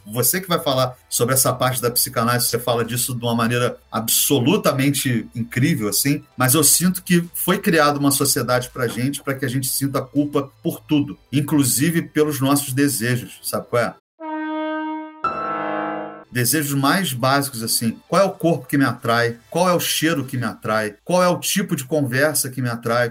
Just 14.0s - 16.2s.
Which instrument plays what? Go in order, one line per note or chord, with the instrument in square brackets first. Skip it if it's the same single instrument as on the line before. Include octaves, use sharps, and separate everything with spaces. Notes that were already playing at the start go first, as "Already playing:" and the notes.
[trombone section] D#4
[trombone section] G#2 D#3 E3 [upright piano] E6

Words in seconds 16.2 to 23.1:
Desejos mais básicos, assim. Qual é o corpo que me atrai? Qual é o cheiro que me atrai? Qual é o tipo de conversa que me atrai?